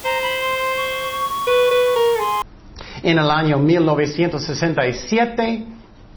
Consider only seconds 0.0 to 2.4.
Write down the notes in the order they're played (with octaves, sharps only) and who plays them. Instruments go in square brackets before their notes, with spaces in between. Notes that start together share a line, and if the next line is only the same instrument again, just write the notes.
[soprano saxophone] C5 [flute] A#5
[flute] B5
C6
C6
C#6
[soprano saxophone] B4
B4
A#4
A4
[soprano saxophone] G#4 [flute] C6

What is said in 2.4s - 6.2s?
En el año 1967,